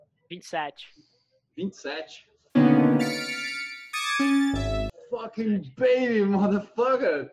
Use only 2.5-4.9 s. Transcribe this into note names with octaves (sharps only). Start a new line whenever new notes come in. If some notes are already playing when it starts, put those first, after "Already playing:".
B2 D3 D#3 A#3 B3 C#4
F6 A6 B6 C#7 D7
D6 D#6 G#6 A6 C#7 E7
C#4 A6
G#1 E5